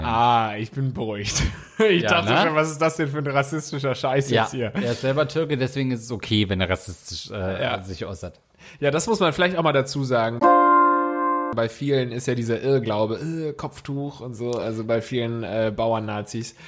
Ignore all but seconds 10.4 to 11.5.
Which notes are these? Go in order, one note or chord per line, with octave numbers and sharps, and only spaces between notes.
D4 F4 C5